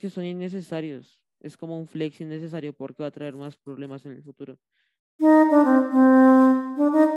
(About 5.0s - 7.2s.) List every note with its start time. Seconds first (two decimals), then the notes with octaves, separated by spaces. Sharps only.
5.20 D#4
5.51 D4
5.65 C4
5.91 C4
6.77 D4
6.92 D#4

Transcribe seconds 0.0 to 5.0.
que son innecesarios. Es como un flex innecesario porque va a traer más problemas en el futuro.